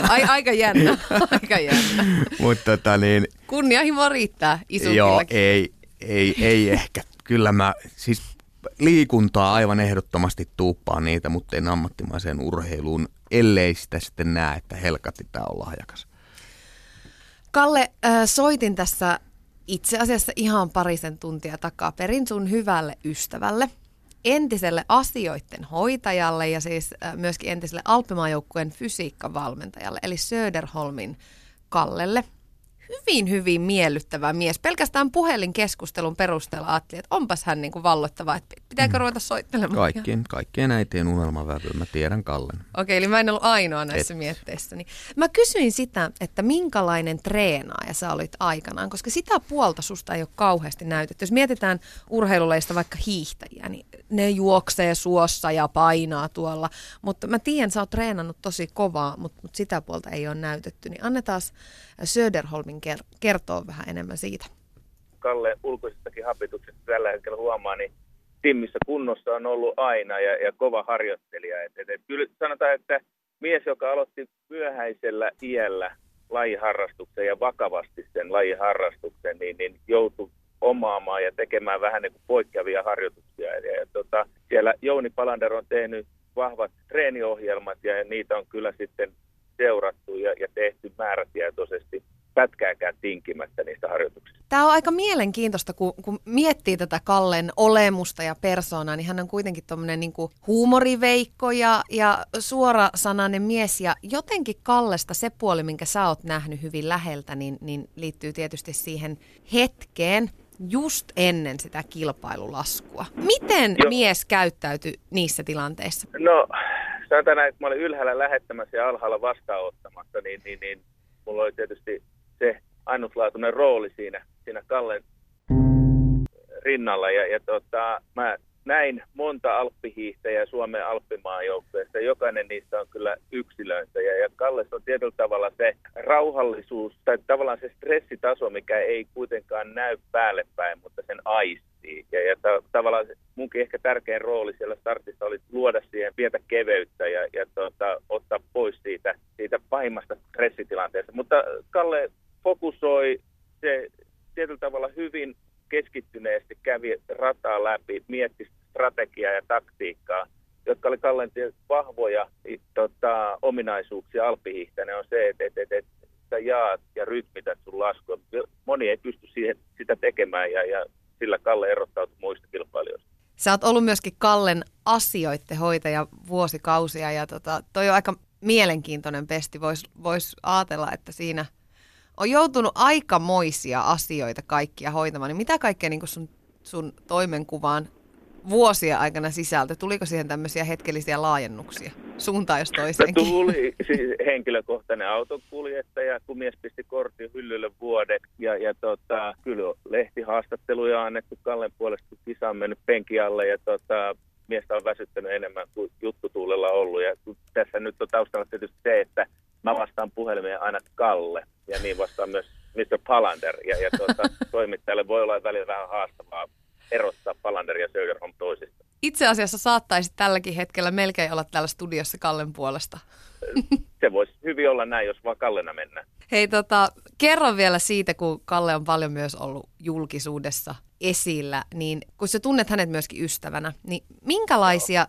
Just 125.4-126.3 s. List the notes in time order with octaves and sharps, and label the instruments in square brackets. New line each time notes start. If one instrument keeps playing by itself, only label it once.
[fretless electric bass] G1 C3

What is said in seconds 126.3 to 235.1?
rinnalla. Ja, ja tota, mä näin monta alppihiihtäjää Suomen alppimaajoukkueesta. Jokainen niistä on kyllä yksilöitä. Ja, ja Kalles on tietyllä tavalla se rauhallisuus tai tavallaan se stressitaso, mikä ei kuitenkaan näy päälle päin, mutta sen aistii. Ja, ja ta- tavallaan munkin ehkä tärkein rooli siellä startissa oli luoda siihen pientä keveyttä ja, ja tota, ottaa pois siitä, siitä pahimmasta stressitilanteesta. Mutta Kalle fokusoi se tietyllä tavalla hyvin keskittyneesti kävi rataa läpi, mietti strategiaa ja taktiikkaa, jotka oli Kallen vahvoja tota, ominaisuuksia alppihiihtäjänä on se, että, että, että, että jaat ja rytmität sun laskua. Moni ei pysty siihen, sitä tekemään ja, ja sillä Kalle erottautui muista kilpailijoista. Sä oot ollut myöskin Kallen asioiden hoitaja vuosikausia ja tota, toi on aika mielenkiintoinen pesti. Voisi vois ajatella, että siinä– on joutunut aikamoisia asioita kaikkia hoitamaan, niin mitä kaikkea niin sun, sun toimenkuvaan vuosien aikana sisältö? Tuliko siihen tämmöisiä hetkellisiä laajennuksia suuntaan jos toiseenkin? Tuli siis henkilökohtainen autokuljettaja, kun mies pisti kortin hyllylle vuoden. Ja, ja tota, kyllä lehtihaastatteluja on annettu Kallen puolesta, kun kisa on mennyt penki alle. Ja tota, miestä on väsyttänyt enemmän kuin juttutuulella ollut. Ja tässä nyt on taustalla tietysti se, että mä vastaan puhelimeen aina Kalle ja niin vastaan myös Mr. Palander. Ja, ja tuota, toimittajalle voi olla välillä vähän haastavaa erottaa Palander ja Söderholm toisista. Itse asiassa saattaisi tälläkin hetkellä melkein olla täällä studiossa Kallen puolesta. Se voisi hyvin olla näin, jos vaan Kallena mennään. Hei, tota, kerro vielä siitä, kun Kalle on paljon myös ollut julkisuudessa esillä, niin kun sä tunnet hänet myöskin ystävänä, niin minkälaisia Joo.